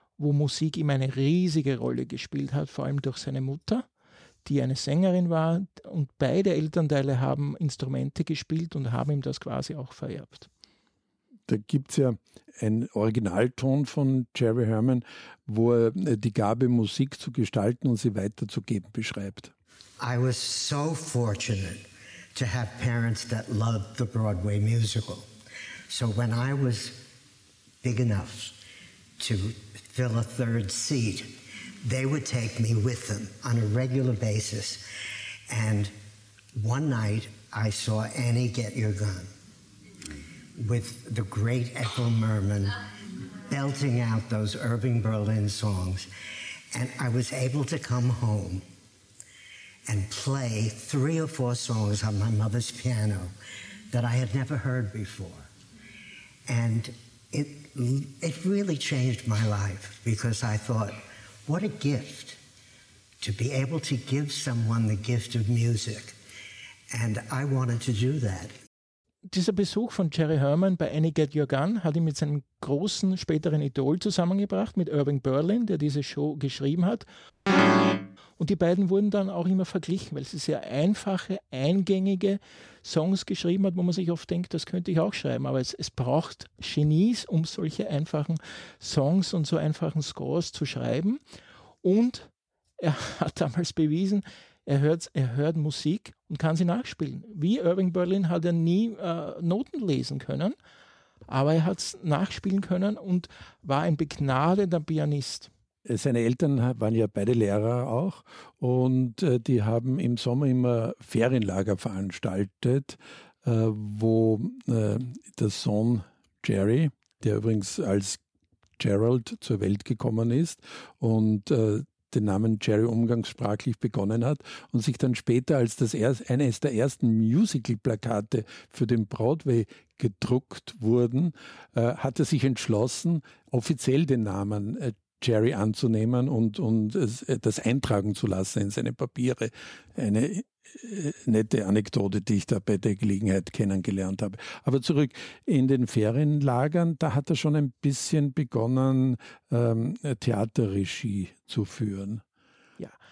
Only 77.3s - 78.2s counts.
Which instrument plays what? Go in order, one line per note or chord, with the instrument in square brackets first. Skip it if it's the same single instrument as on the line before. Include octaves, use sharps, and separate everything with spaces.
[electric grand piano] G3
F#3
C#4
D4
A2